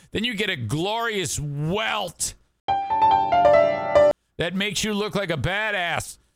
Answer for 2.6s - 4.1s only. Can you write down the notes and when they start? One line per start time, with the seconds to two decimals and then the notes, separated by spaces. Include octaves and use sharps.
2.68 G5
2.90 A5
3.02 A5
3.11 G5
3.32 F5
3.45 D5
3.53 E5
3.95 D5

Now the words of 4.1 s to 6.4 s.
that makes you look like a badass.